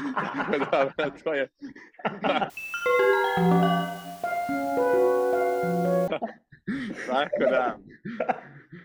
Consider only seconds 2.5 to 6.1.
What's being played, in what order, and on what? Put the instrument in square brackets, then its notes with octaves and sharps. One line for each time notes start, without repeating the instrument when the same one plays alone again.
[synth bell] E7
F6
B4
G4
A#5
G5
F3
C#4
F5
[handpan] F5
C#4
B4
F#4
F5
F3
C#5